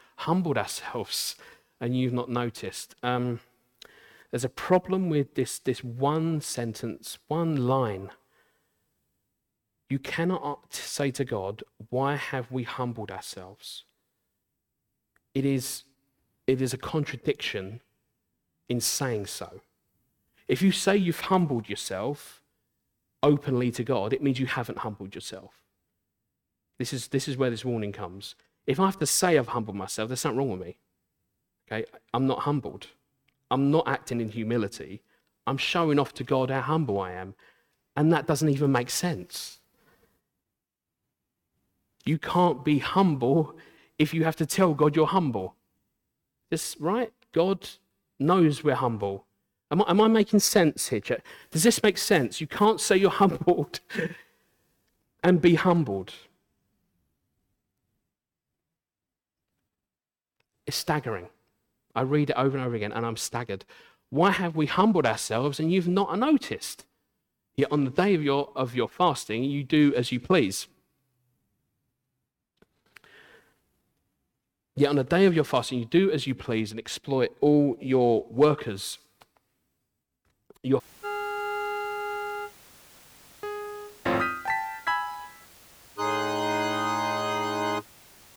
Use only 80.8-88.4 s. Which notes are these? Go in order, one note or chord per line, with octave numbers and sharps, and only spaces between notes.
G#4 F6
G#4
G#1 F2 A2 C4 F4 C#5
D#6 F6 G6 B6 D#7
G5 A5 B6
G#5 B5 E6 G#6 B6
A2 D#4 G#4 C6 D#6 F#6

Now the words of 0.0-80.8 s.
humbled ourselves and you've not noticed? Um, there's a problem with this, this one sentence, one line. You cannot say to God, Why have we humbled ourselves? it is, it is a contradiction in saying so. If you say you've humbled yourself openly to God, it means you haven't humbled yourself. This is, this is where this warning comes. If I have to say I've humbled myself, there's something wrong with me. Okay? I'm not humbled. I'm not acting in humility. I'm showing off to God how humble I am. And that doesn't even make sense. You can't be humble if you have to tell God you're humble. This right? God knows we're humble. Am I, am I making sense here? Does this make sense? You can't say you're humbled and be humbled. It's staggering. I read it over and over again and I'm staggered. Why have we humbled ourselves and you've not noticed? Yet on the day of your, of your fasting, you do as you please. Yet on the day of your fasting, you do as you please and exploit all your workers. Your